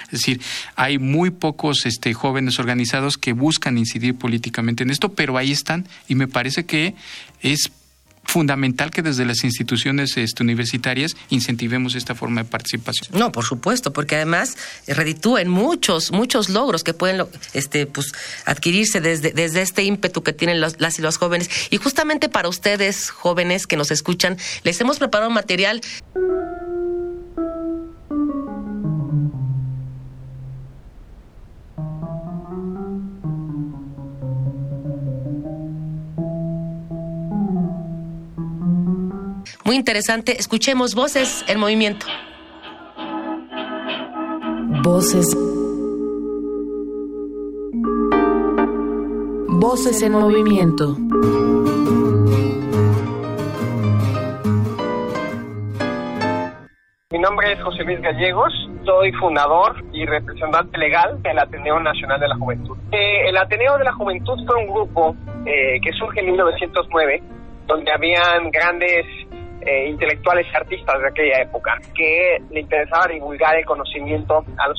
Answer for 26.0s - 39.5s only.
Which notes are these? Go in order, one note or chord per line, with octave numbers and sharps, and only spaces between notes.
F#4
E4
F4
E4
D4
C#4
G#3
G#3
D#3
C#3
D3
C3
D#3
E3
F3
F3
F#3
G3
D#3
D3
C#3
C#3
C3
C#3
C#3
D3
C#3
C3
D3
D#3
E3
E3
G#3
G3
F#3
F3
E3
E3
F3
F#3
G3